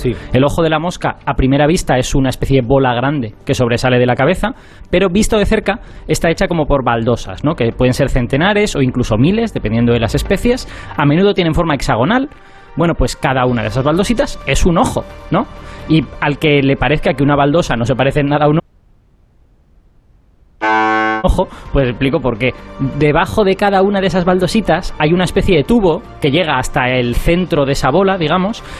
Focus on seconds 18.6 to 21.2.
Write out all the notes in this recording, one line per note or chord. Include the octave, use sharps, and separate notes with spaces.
A2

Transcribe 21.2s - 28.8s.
ojo, pues explico por qué. Debajo de cada una de esas baldositas hay una especie de tubo que llega hasta el centro de esa bola, digamos,